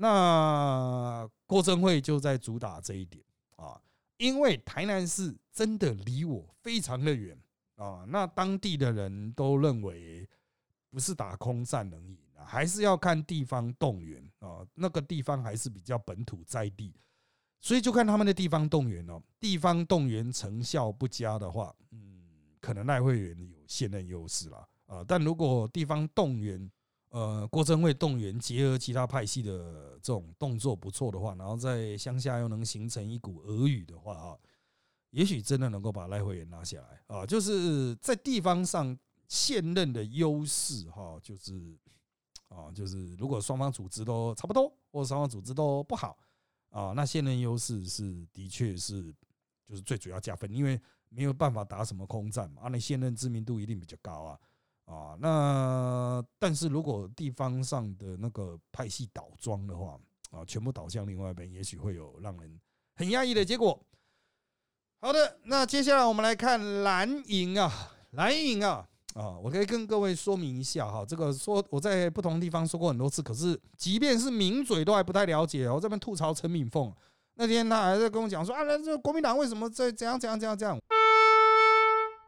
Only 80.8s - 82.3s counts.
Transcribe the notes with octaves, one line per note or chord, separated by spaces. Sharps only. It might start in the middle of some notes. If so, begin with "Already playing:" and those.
A4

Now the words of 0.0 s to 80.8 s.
那郭正惠就在主打这一点啊，因为台南市真的离我非常的远啊，那当地的人都认为不是打空战能赢啊，还是要看地方动员啊，那个地方还是比较本土在地，所以就看他们的地方动员哦，地方动员成效不佳的话，嗯，可能赖会员有现任优势了啊，但如果地方动员，呃，郭正惠动员结合其他派系的这种动作不错的话，然后在乡下又能形成一股俄语的话啊，也许真的能够把赖慧媛拿下来啊。就是在地方上现任的优势哈，就是啊，就是如果双方组织都差不多，或者双方组织都不好啊，那现任优势是的确是就是最主要加分，因为没有办法打什么空战嘛，啊，那现任知名度一定比较高啊。啊，那但是如果地方上的那个派系倒装的话，啊，全部倒向另外一边，也许会有让人很压抑的结果。好的，那接下来我们来看蓝营啊，蓝营啊，啊，我可以跟各位说明一下哈，这个说我在不同地方说过很多次，可是即便是名嘴都还不太了解。我这边吐槽陈敏凤，那天他还在跟我讲说啊，那这国民党为什么在怎样怎样怎样这样？